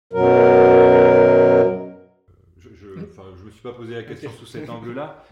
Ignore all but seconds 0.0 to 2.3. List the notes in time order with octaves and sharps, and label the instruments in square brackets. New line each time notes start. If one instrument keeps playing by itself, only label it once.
[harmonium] F#2 B2 F#3 A#4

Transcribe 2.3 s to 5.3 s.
je ne me suis pas posé la question sous cet angle-là.